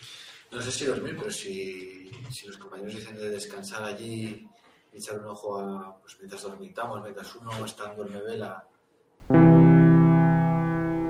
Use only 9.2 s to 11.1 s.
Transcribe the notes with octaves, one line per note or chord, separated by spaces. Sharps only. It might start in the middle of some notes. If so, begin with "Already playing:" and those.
C3 E3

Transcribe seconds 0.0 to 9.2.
No sé si dormir, pero si, si los compañeros dicen de descansar allí echar un ojo a, pues mientras dormitamos, mientras uno está en duerme vela,